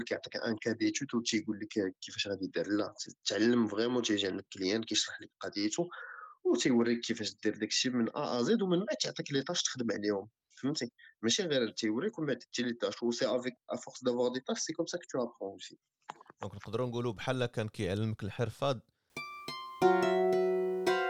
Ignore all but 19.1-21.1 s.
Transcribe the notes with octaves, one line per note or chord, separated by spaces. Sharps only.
D6
C6
F#3 F4
E5
B4
F#4 B4 C5 F5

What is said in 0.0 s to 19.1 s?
كيعطيك ان كا ديتود وتيقول لك كيفاش غادي دير لا تعلم فريمون تيجي عندك كليان كيشرح لك قضيته وتيوريك كيفاش دير داكشي من ا ا زد ومن بعد تيعطيك لي تاش تخدم عليهم فهمتي ماشي غير تيوريك ومن بعد تي لي تاش و سي افيك ا فورس دافوار دي تاش سي كوم سا كو تو ابرون دونك نقدروا نقولوا بحال كان كيعلمك الحرفه